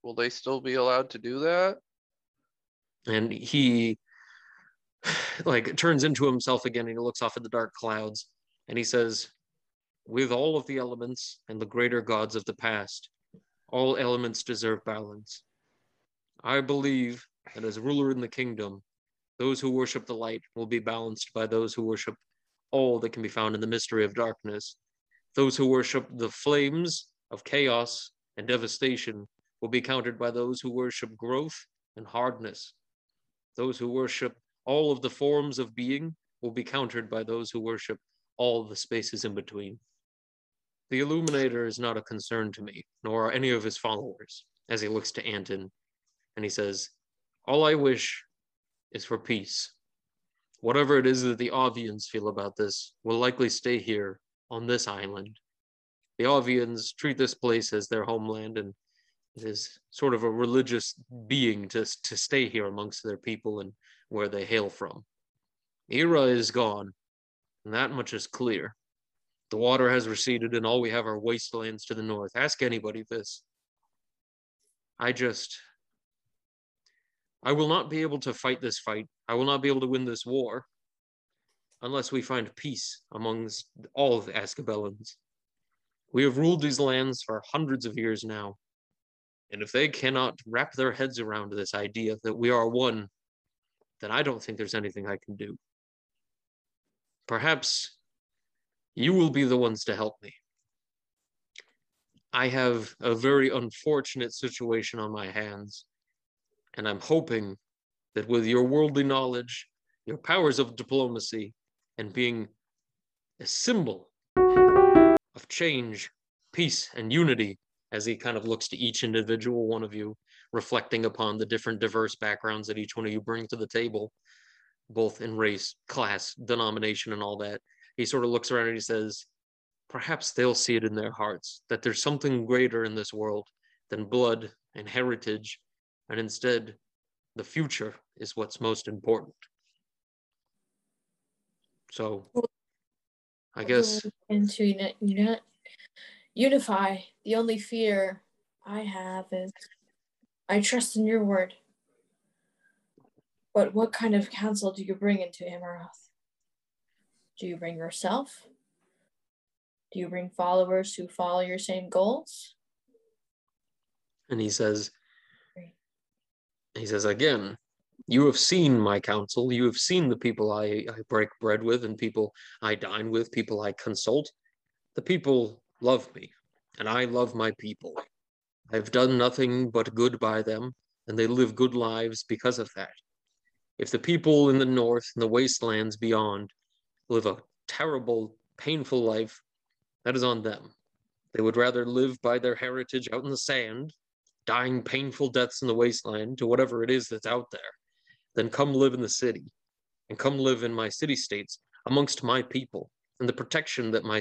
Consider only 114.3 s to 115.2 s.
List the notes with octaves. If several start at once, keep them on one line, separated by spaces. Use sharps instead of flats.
F#4
F#4
F#4
G4
E4